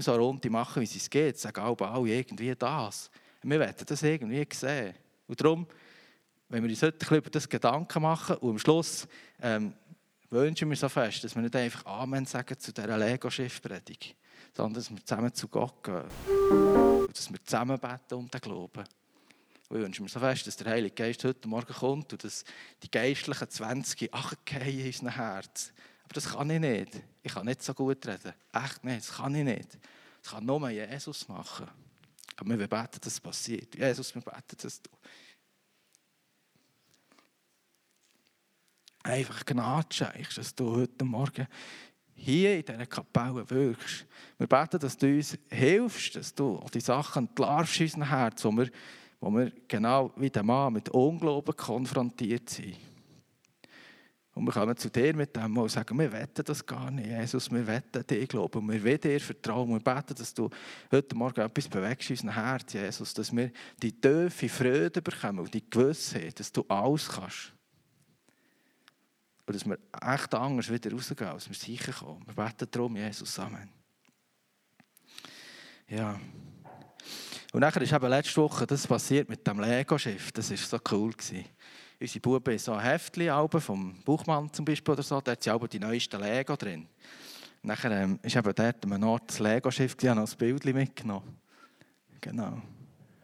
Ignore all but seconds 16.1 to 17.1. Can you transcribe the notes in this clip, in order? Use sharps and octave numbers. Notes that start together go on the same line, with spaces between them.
G4
D#3 G3
D#4
A#3 C#4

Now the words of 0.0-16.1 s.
so Runde machen, wie es geht, sagen alle irgendwie das. Wir wollen das irgendwie sehen. Und darum, wenn wir uns heute über das Gedanken machen und am Schluss ähm, wünschen wir so fest, dass wir nicht einfach Amen sagen zu dieser Lego-Schiffpredigt, sondern dass wir zusammen zu Gott gehen,